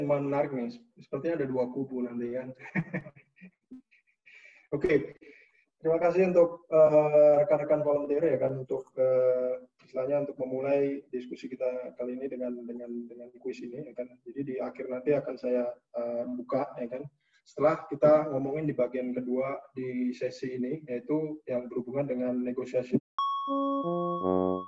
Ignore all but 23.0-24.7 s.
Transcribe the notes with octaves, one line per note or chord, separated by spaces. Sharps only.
C#6
C#4
F3
F#2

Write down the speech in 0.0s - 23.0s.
menarik nih. Sepertinya ada dua kubu nanti kan. Oke, okay. Terima kasih untuk uh, rekan-rekan volunteer ya kan untuk uh, istilahnya untuk memulai diskusi kita kali ini dengan dengan dengan kuis ini ya kan. Jadi di akhir nanti akan saya uh, buka ya kan setelah kita ngomongin di bagian kedua di sesi ini yaitu yang berhubungan dengan negosiasi